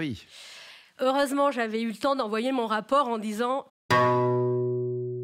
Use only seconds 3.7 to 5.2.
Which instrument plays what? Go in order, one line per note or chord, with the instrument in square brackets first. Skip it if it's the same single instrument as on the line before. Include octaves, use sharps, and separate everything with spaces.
[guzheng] B2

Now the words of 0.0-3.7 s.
oui Heureusement, j'avais eu le temps d'envoyer mon rapport en disant